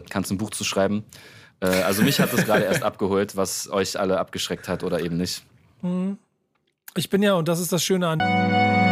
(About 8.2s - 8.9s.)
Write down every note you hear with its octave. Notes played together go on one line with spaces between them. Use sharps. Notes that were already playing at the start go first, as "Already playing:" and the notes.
Already playing: G#2 F#3 B3 F#5
F#5